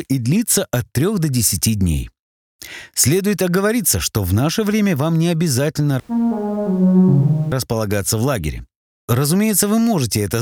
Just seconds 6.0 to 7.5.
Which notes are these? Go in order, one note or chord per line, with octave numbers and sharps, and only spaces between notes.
A#3
G#3
G#3
F#3
F#3
F#3
C#3
D#3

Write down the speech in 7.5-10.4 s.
располагаться в лагере. Разумеется, вы можете это